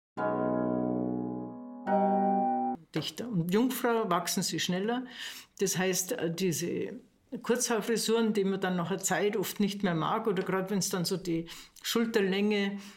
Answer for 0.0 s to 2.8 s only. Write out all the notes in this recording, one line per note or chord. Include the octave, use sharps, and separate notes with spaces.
B1 G#3 B3 C#4
B2 G3 D#4 F#5 G5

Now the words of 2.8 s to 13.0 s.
dichter. Und Jungfrau wachsen sie schneller. Das heißt, äh, diese Kurzhaarfrisuren, die man dann nach einer Zeit oft nicht mehr mag, oder gerade wenn es dann so die Schulterlänge